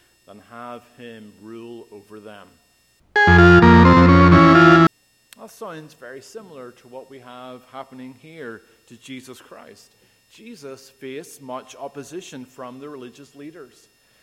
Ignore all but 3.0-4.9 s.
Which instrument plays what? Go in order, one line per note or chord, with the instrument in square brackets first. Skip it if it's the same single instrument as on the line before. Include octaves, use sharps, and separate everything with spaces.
[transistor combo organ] G#4
F2
F4
F2 A#3
C4
F2
C#4
E3 C#4
F4